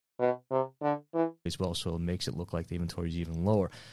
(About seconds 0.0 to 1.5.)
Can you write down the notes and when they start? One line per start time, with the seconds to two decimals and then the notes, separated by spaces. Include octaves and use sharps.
0.19 B2
0.51 C3
0.82 D3
1.14 E3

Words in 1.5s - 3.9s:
as well, so it makes it look like the inventory is even lower.